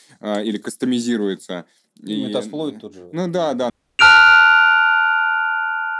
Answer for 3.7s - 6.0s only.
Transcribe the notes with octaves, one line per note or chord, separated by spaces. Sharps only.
A5 F6 F#6 D7 F7